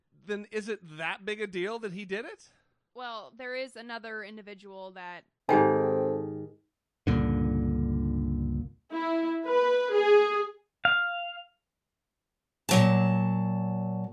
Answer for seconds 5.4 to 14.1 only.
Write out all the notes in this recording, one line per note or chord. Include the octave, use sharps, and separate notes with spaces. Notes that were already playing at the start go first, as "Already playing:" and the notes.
G#2 D#3 C4 G4 A4 G5 G#5
C#2 G2 A#2 D3
E4
B4
G#4
F5
A#2 F#3 A5